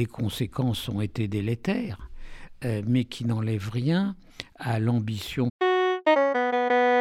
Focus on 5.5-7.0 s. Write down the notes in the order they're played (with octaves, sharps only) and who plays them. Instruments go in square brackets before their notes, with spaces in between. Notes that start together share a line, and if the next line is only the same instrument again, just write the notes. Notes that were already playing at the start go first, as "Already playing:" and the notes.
[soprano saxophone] F#4
D#4
C#4
B3
B3
B3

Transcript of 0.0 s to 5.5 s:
conséquences ont été délétères, mais qui n'enlève rien à l'ambition